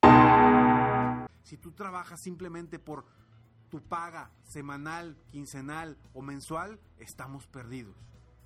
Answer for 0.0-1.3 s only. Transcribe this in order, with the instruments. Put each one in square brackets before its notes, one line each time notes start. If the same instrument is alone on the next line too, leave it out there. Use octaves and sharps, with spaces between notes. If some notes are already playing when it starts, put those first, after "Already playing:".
[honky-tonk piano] C#2 B2 D#4 G#4 A5 C6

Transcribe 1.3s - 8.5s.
Si tú trabajas simplemente por tu paga semanal, quincenal o mensual, estamos perdidos.